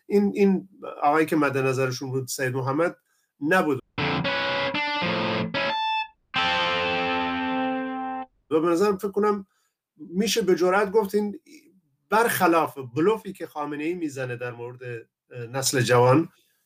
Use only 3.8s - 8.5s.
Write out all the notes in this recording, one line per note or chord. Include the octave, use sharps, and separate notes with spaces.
F2 D3
C#4 B4
D4
A2 F3
C#4 E4
A5
C4 A4